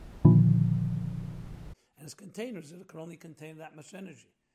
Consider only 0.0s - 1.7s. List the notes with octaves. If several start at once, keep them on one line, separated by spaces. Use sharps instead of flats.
A#2 D3 D#3 F3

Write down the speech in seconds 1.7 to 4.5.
and as containers, it can only contain that much energy.